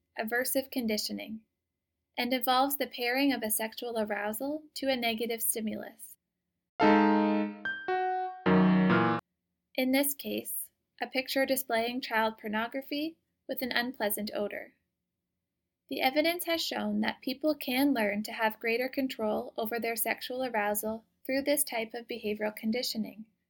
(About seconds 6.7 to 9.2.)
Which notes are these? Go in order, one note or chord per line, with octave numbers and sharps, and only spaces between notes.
G#3 D#4 A4 F5
G6
F#4
F#2 D#3 F#3
A#2 E3 F6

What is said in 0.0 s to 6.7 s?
aversive conditioning and involves the pairing of a sexual arousal to a negative stimulus.